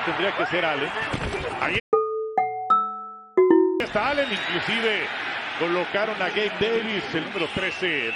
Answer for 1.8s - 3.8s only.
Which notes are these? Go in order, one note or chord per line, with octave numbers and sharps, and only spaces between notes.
A4
F#5
E6
F#4
E4